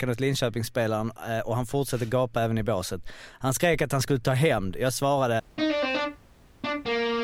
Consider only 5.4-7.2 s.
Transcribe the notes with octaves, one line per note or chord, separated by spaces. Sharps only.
D#4
D4
C4
D4
D4
A#3